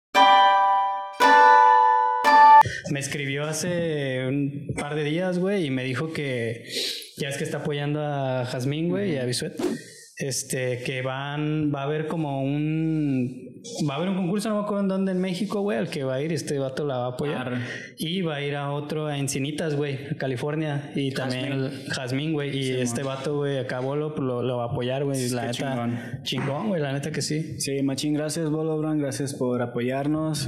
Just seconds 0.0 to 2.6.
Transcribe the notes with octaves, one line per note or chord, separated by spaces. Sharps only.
D5 G5 B5 D6
B4 D5 A5
D5 A5 D6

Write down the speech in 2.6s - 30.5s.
me escribió hace un par de días, güey, y me dijo que ya es que está apoyando a Jazmín, güey, y a Bisuet. Este, que van, va a haber como un va a haber un concurso, no me acuerdo en dónde, en México, güey, al que va a ir, este vato la va a apoyar. Y va a ir a otro a Encinitas, güey, a California. Y también Jazmín, güey. Y este vato, güey, acá Bolo pues, lo, lo, va a apoyar, güey. La neta, chingón, güey, la neta que sí. Sí, machín, gracias, Bolo Bran, gracias por apoyarnos.